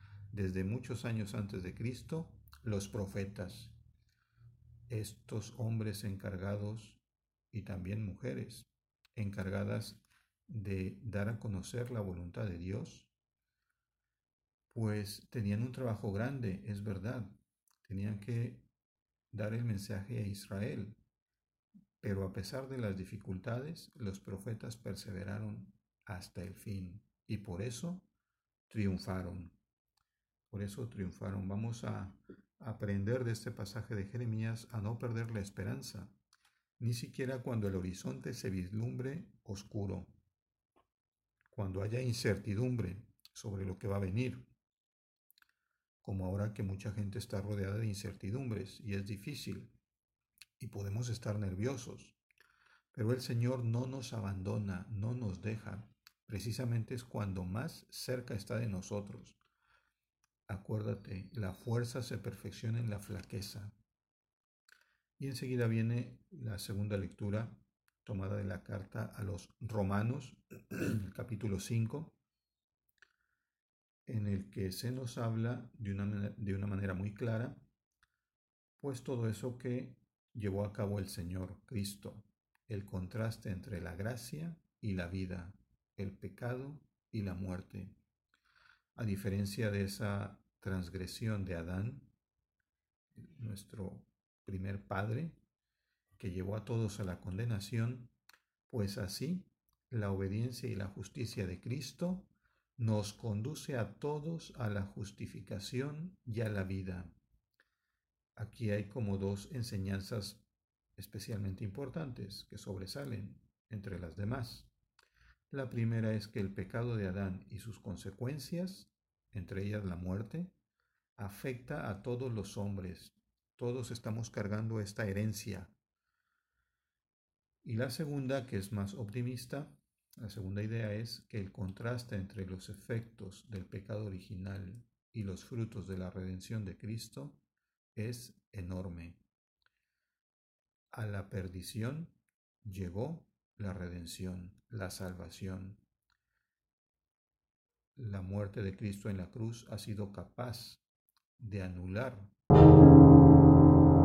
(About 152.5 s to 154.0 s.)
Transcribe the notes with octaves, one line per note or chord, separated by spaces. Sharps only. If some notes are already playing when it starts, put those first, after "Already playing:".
Already playing: F1 D#2 D#3 G#3
D#4
C#4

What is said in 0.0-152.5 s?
desde muchos años antes de Cristo, los profetas. Estos hombres encargados, y también mujeres, encargadas de dar a conocer la voluntad de Dios, pues tenían un trabajo grande, es verdad. Tenían que dar el mensaje a Israel. Pero a pesar de las dificultades, los profetas perseveraron hasta el fin y por eso triunfaron. Por eso triunfaron. Vamos a aprender de este pasaje de Jeremías a no perder la esperanza, ni siquiera cuando el horizonte se vislumbre oscuro, cuando haya incertidumbre sobre lo que va a venir, como ahora que mucha gente está rodeada de incertidumbres y es difícil y podemos estar nerviosos. Pero el Señor no nos abandona, no nos deja. Precisamente es cuando más cerca está de nosotros. Acuérdate, la fuerza se perfecciona en la flaqueza. Y enseguida viene la segunda lectura tomada de la carta a los Romanos, capítulo 5, en el que se nos habla de una, de una manera muy clara, pues todo eso que llevó a cabo el Señor Cristo, el contraste entre la gracia y la vida, el pecado y la muerte. A diferencia de esa transgresión de Adán, nuestro primer padre, que llevó a todos a la condenación, pues así la obediencia y la justicia de Cristo nos conduce a todos a la justificación y a la vida. Aquí hay como dos enseñanzas especialmente importantes que sobresalen entre las demás. La primera es que el pecado de Adán y sus consecuencias, entre ellas la muerte, afecta a todos los hombres. Todos estamos cargando esta herencia. Y la segunda, que es más optimista, la segunda idea es que el contraste entre los efectos del pecado original y los frutos de la redención de Cristo es enorme. A la perdición llegó la redención, la salvación. La muerte de Cristo en la cruz ha sido capaz de anular